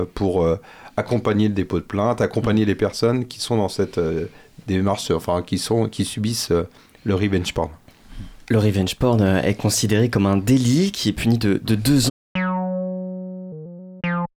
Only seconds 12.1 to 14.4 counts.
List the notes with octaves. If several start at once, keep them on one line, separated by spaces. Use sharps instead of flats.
F#3
D#3
F3
F#3
F3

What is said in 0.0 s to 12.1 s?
pour accompagner le dépôt de plainte, accompagner les personnes qui sont dans cette euh, démarche, enfin qui sont qui subissent euh, le revenge porn. Le revenge porn euh, est considéré comme un délit qui est puni de, de deux